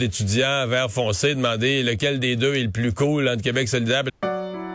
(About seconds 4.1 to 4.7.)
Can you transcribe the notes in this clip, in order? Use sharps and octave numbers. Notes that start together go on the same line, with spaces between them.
F#3 D5 F#5
E4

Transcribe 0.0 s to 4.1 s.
d'étudiants vert foncé, demander lequel des deux est le plus cool entre Québec solidaire et